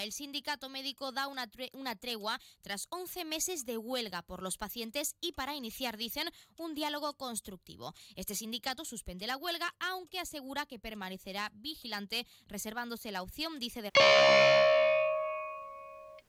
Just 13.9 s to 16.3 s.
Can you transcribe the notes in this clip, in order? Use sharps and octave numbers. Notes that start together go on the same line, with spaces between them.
C#5 D#5